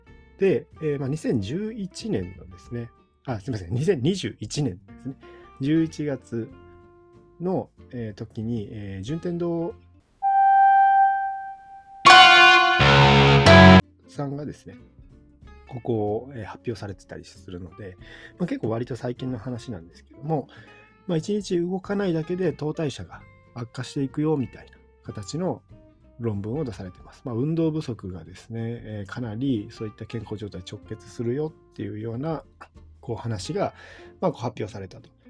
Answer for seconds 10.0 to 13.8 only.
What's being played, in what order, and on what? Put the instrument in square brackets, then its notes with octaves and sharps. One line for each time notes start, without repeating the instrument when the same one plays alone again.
[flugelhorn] G5
[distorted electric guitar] F4 [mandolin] F#5 C#6
[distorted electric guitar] C#2
[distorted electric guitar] F#2 [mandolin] E4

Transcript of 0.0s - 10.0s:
で、えー、まあ、2011年のですね、あ、すみません、2021年ですね、11月 の、えー、時に、えー、順天堂